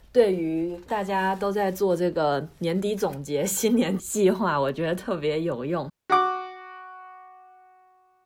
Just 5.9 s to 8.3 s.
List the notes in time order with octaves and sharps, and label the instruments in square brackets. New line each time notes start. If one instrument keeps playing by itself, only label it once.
[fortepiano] F#4 F#5 D6